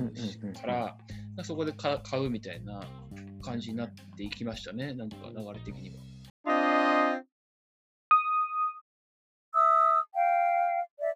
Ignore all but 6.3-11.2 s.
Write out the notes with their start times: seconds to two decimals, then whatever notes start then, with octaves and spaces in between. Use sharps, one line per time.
6.47 C4 D4 F4 D#5
8.11 D#6
9.54 E5 D#6 E6
10.15 F5 G5
11.01 D5 E5